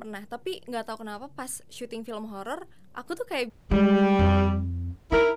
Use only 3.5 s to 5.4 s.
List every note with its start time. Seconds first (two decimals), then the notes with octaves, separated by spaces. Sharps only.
3.71 G3 G#3
4.19 F2
5.12 D#4 E4 A#4